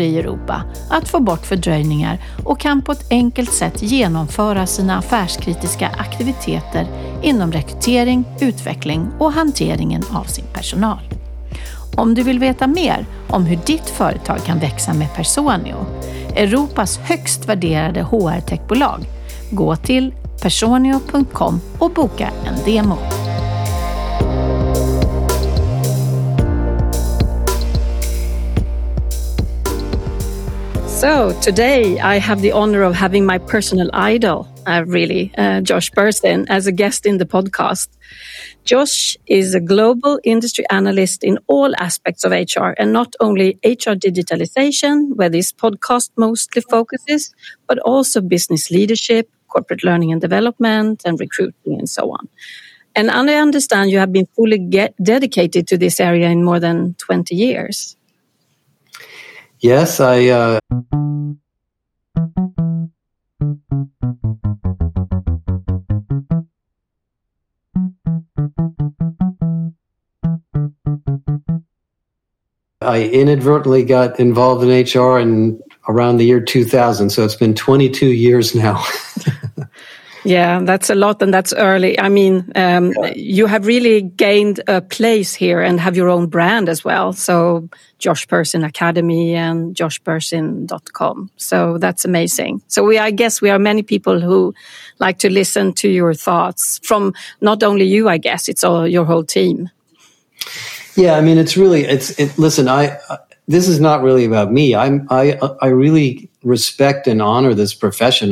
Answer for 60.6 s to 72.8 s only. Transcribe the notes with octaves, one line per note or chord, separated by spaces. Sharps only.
B2
D3
E3
F#3
E3
D3
C#3
B2
A2
G#2
F#2
E2
F#2
F#2
E2
F#2
F#2
G#2
C#3
E3
F#3
E3
D3
E3
D3
E3
F#3
E3
E3
D3
D3
C#3
D3
E3